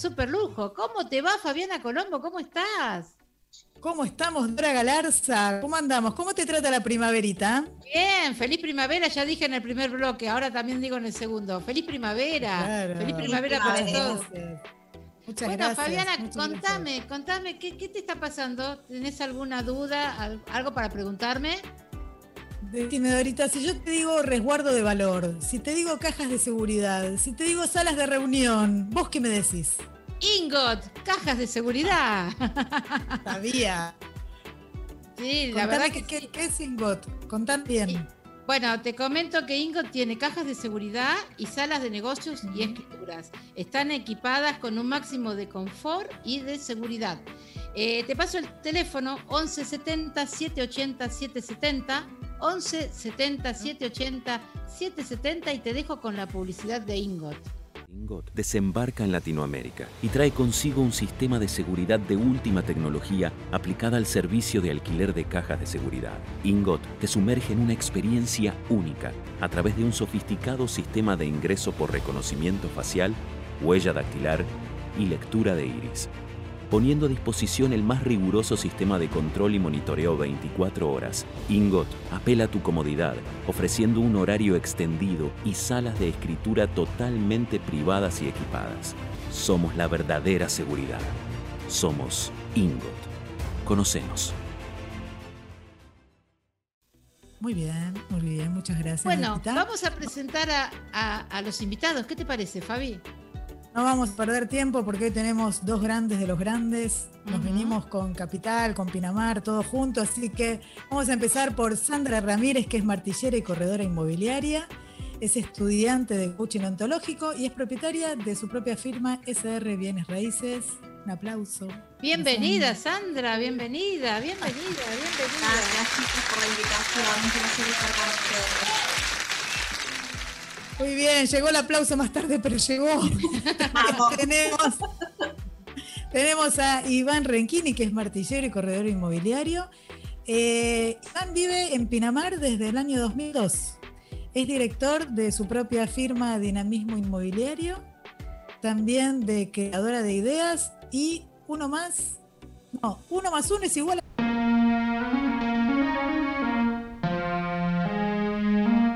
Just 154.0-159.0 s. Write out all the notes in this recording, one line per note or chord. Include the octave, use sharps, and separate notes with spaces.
A#3
B3
C#4
A#3
A#3
A#3
C#4
D#4
C#4
D#4
C#4
A#3
F3
G#3
A#3